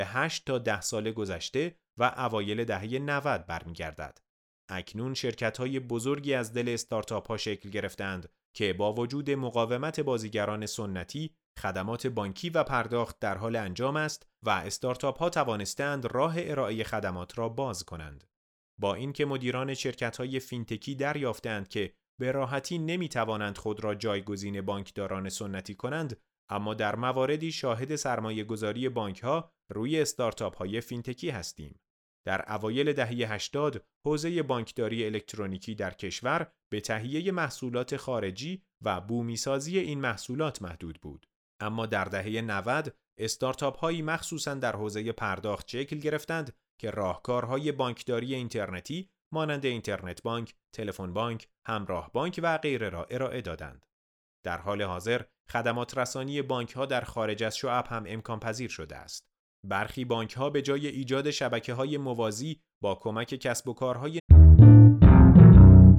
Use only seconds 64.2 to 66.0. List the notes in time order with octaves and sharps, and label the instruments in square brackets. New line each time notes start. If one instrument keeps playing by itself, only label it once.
[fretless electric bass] D#2
A2 D4
D1 C2 F2 C3
A#2 E3 F#3
B1 F#2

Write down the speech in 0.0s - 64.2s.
8 تا 10 سال گذشته و اوایل دهه 90 برمیگردد. اکنون شرکت های بزرگی از دل استارتاپ ها شکل گرفتند که با وجود مقاومت بازیگران سنتی خدمات بانکی و پرداخت در حال انجام است و استارتاپ ها توانستند راه ارائه خدمات را باز کنند. با اینکه مدیران شرکت های فینتکی دریافتند که به راحتی نمی توانند خود را جایگزین بانکداران سنتی کنند اما در مواردی شاهد سرمایه گذاری بانک ها روی استارتاپ های فینتکی هستیم. در اوایل دهه 80 حوزه بانکداری الکترونیکی در کشور به تهیه محصولات خارجی و بومیسازی این محصولات محدود بود. اما در دهه 90 استارتاپ هایی مخصوصا در حوزه پرداخت شکل گرفتند که راهکارهای بانکداری اینترنتی مانند اینترنت بانک، تلفن بانک، همراه بانک و غیره را ارائه دادند. در حال حاضر خدمات رسانی بانک ها در خارج از شعب هم امکان پذیر شده است. برخی بانک ها به جای ایجاد شبکه های موازی با کمک کسب و کارهای